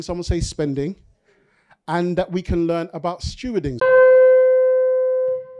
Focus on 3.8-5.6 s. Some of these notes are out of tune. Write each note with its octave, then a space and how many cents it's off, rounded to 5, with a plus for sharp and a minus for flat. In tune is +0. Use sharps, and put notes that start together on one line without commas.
C5 -30